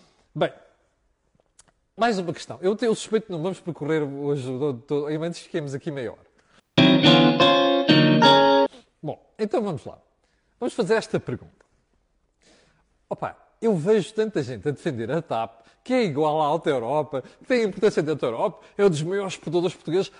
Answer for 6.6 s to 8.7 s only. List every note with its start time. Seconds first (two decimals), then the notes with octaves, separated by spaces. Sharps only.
6.78 D#3 F#3 C4 E4
7.03 D3 E3 B3 C#4 F4
7.40 C#4 F4 C5
7.89 D3 F3 F#3 A#3 D#4
8.22 C#4 G#4 A#4